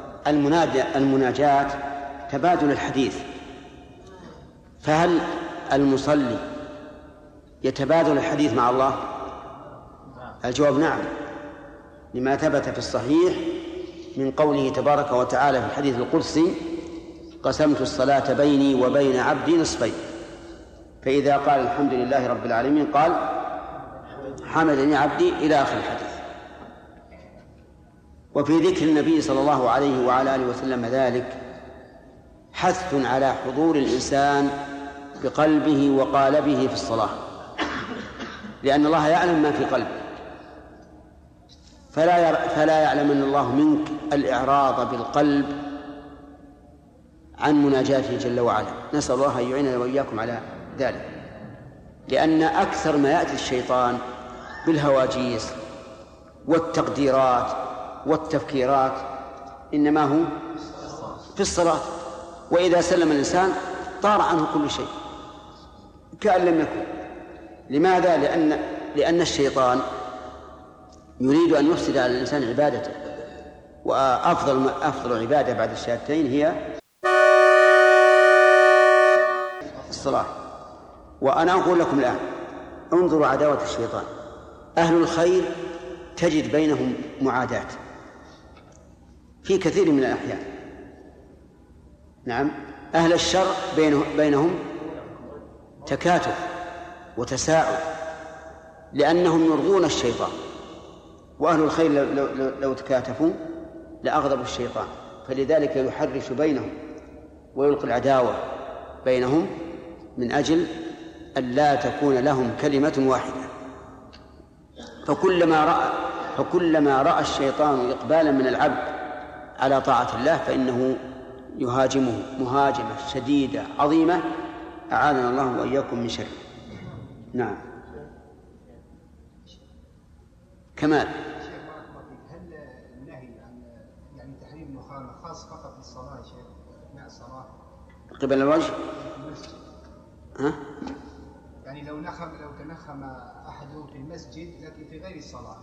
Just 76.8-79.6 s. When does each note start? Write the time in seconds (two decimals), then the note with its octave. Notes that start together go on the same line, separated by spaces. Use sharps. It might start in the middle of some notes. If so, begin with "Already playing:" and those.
77.04 F#4 D5 D#5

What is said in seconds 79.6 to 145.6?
الصلاة. وأنا أقول لكم الآن انظروا عداوة الشيطان. أهل الخير تجد بينهم معاداة في كثير من الأحيان. نعم. أهل الشر بينهم, تكاتف وتساعد لأنهم يرضون الشيطان وأهل الخير لو, لو, لو تكاتفوا لأغضبوا الشيطان. فلذلك يحرش بينهم ويلقي العداوة بينهم من أجل أن لا تكون لهم كلمة واحدة. فكلما رأى فكلما رأى الشيطان إقبالا من العبد على طاعة الله فإنه يهاجمه مهاجمة شديدة عظيمة أعاذنا الله وإياكم من شره نعم. كمال. هل النهي عن يعني تحريم خاص فقط يا شيخ أثناء الصلاة قبل الوجه؟ ها؟ يعني لو نخم لو تنخم أحدهم في المسجد لكن في غير الصلاة.